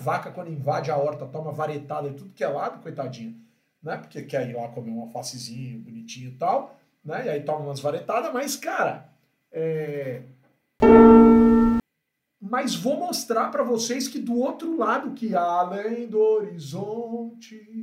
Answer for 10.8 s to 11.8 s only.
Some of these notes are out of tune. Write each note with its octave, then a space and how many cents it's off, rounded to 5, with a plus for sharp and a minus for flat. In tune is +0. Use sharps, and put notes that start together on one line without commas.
A#3 +0 D4 +0 A4 +30